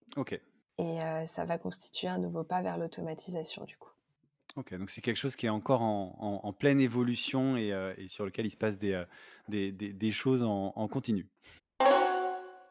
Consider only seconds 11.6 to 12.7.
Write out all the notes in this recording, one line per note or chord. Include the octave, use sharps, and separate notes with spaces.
C4
C#5
F#4